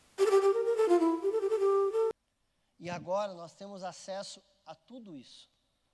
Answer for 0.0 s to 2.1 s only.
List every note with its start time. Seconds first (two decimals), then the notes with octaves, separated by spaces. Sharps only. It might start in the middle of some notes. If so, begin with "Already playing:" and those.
0.19 G4
0.26 A4
0.31 G4
0.42 G4
0.54 A#4
0.66 A#4
0.77 A4
0.89 F4
1.00 E4
1.23 G4
1.32 A4
1.41 G4
1.50 A4
1.59 G4
1.92 A4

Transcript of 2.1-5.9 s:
E agora nós temos acesso a tudo isso.